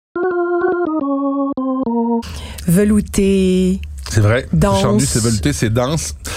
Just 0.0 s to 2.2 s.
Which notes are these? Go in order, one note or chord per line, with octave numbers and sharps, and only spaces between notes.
F4
F#4
F4
F#4
F4
D#4
C#4
C4
A#3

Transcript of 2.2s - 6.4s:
velouté. C'est vrai. Dense. Charnu, c'est velouté, c'est dense.